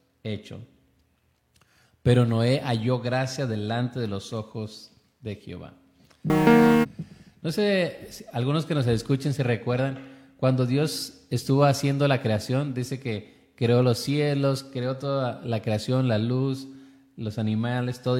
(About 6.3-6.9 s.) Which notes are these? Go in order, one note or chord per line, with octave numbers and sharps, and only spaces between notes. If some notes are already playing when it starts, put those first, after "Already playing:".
Already playing: D#3 F#3
A#3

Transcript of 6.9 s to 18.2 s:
No sé, algunos que nos escuchen se recuerdan, cuando Dios estuvo haciendo la creación, dice que creó los cielos, creó toda la creación, la luz, los animales, todo.